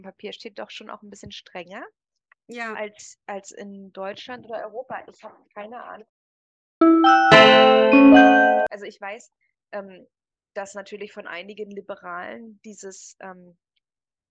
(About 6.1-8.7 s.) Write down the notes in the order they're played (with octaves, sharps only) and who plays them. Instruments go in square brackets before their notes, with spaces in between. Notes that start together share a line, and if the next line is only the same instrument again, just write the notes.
[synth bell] E4
G5 E6 F#6
[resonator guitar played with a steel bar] A3 C4
[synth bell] C#4 D#7
D#5 F#5 G6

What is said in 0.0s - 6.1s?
Papier steht, doch schon auch ein bisschen strenger Ja, als, als in Deutschland oder Europa. Ich habe keine Ahnung.